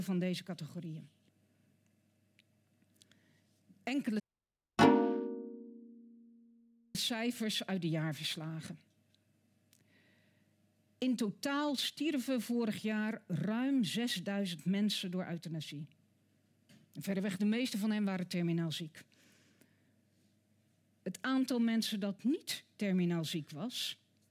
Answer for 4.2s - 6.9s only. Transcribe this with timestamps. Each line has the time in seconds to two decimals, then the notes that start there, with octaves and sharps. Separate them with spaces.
4.79 A3 A#3 C4 D4 D#4 F#4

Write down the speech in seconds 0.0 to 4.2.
van deze categorieën. Enkele